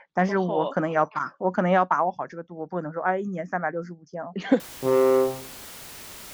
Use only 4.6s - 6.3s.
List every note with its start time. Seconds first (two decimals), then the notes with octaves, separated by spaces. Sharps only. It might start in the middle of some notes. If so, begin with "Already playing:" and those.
4.84 C3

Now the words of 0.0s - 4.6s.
但是我可能也要把，我可能要把握好这个度，我不可能说，哎，一年三百六十五天，